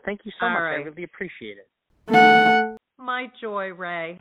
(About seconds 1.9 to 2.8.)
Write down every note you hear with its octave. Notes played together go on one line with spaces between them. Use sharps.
A3 F#5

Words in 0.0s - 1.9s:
Thank you so All much. right. I really appreciate it.